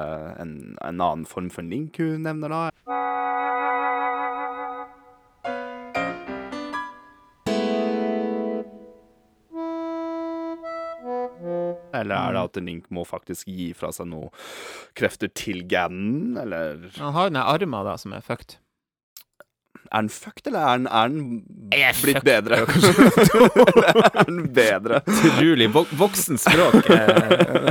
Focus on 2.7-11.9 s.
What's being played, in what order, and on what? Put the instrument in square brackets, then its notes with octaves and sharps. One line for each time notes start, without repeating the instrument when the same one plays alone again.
[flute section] C#4 B4 F#5 D#6
[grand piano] B3 B4 C#5 F5
A#1 C#3 C5 D#5 F5 D7
F4
C2 G3
B3 D4
B5 D6 G#6
[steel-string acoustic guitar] G#3 A3 B3 E4
[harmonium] E4
E5
B3
F3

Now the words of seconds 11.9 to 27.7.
Eller er det Mm. at Link må faktisk gi fra seg noen krefter til Ganon, eller Han har jo den armen da, som er fucked. Er den fucked, eller er den, er den er blitt fucked, bedre? er den bedre? Utrolig vok voksen språk.